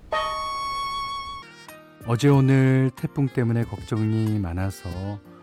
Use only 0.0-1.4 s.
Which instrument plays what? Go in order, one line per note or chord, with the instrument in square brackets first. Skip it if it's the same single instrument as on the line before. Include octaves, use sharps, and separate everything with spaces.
[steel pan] D#5 A5 [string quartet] C#6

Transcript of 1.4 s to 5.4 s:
어제 오늘 태풍 때문에 걱정이 많아서